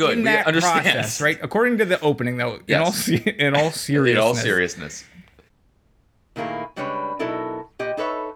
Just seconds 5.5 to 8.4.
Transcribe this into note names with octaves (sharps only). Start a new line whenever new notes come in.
A#2 D#3 A3 A#3 E4 G#4
C#3 G3 G#3 D4 B4 C#5
B2 F#3 D#4 E4 A4 A#4
A#2 G4 D#5
D#4 A4 B4 C#5 E5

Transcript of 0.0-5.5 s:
Good. in We that understand. process, right? According to the opening, though, in all in all seriousness, In all seriousness.